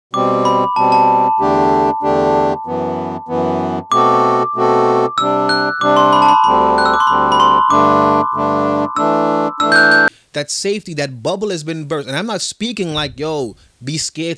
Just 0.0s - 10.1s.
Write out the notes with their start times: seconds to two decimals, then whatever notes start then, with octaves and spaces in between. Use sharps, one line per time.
0.13 B2 G3 C4 D6
0.45 B5
0.76 B2 G3 C4 A5
0.92 A5
1.39 E2 D3 A3 D4 G4
2.02 E2 D3 A3 D4 G4
2.66 F#2 E3 B3
3.28 F#2 E3 B3
3.92 B2 A3 C4 F#4 A4 D6
4.55 B2 A3 C4 F#4 A4
5.18 C3 G3 D4 E6
5.49 F#6
5.81 C3 G3 D4 D6
5.97 C6
6.13 B5
6.22 A5
6.28 B5
6.44 D2 D3 G3 C4 B5
6.78 F#6
6.86 E6
6.93 D6
7.00 C6
7.07 D2 D3 G3 C4 B5
7.32 B5
7.40 C6
7.70 G2 D3 A3 D4 D6
8.34 G2 D3 A3 D4
8.96 E3 A3 D4 E6
9.60 E3 A3 D4 E6
9.72 G6
9.76 F#6
9.91 G6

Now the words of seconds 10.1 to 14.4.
That safety, that bubble has been burst, and I'm not speaking like yo, be scared